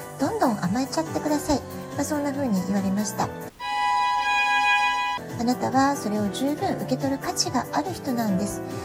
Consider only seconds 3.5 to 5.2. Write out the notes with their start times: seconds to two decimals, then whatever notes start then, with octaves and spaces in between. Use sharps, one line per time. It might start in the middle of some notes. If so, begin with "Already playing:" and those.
3.61 G#5 B5
4.20 G#5 B5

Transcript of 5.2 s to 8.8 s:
あなたはそれを十分受け取る価値がある人なんです、